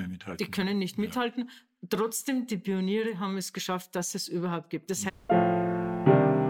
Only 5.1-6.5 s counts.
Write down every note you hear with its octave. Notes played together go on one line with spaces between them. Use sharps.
A2 F3 A3 F5
C3 D#3 G3 D4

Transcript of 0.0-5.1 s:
mehr mithalten. Die können nicht mithalten. Ja. Trotzdem, die Pioniere haben es geschafft, dass es überhaupt gibt. Das ja.